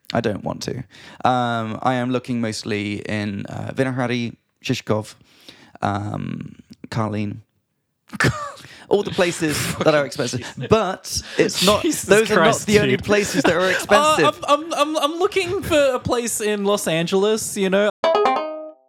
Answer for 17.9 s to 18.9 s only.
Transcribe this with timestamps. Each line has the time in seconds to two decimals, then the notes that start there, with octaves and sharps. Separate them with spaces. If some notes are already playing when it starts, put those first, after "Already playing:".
18.04 E4
18.15 G#4
18.25 C4
18.36 D#4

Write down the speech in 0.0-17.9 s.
I don't want to. Um, I am looking mostly in uh, Vinohrady, Žižkov, um, Karlin. All the places that are expensive, but it's not. Jesus those are Christ, not the only dude. places that are expensive. Uh, I'm, I'm, I'm, I'm looking for a place in Los Angeles, you know.